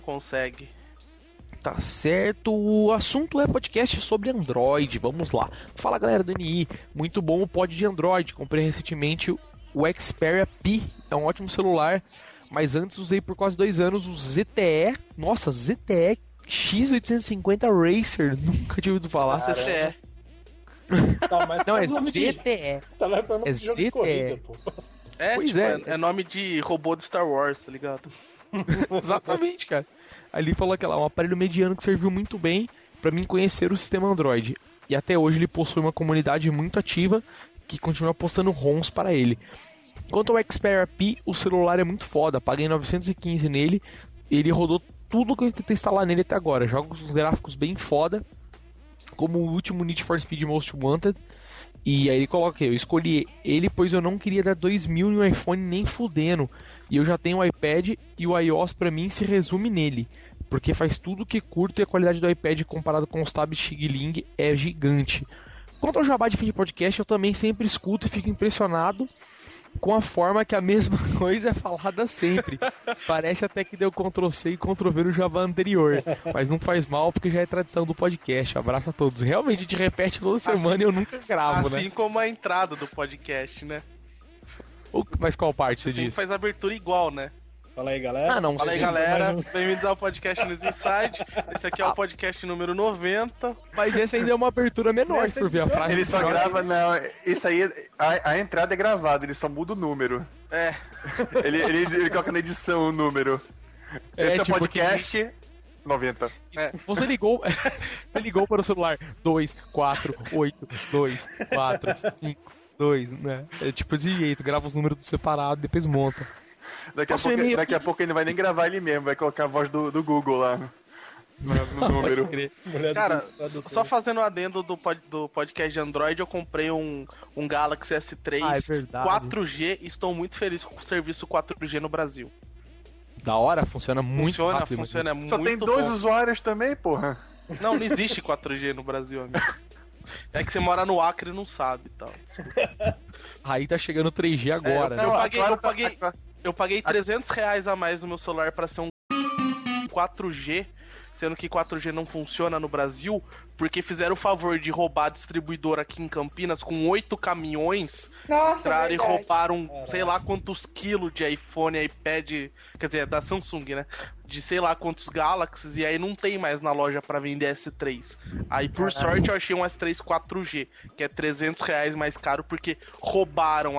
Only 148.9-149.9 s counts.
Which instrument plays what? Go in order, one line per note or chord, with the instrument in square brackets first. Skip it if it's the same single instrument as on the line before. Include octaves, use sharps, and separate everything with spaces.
[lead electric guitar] C#4 [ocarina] D#6
[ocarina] D6
[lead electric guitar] C4
B3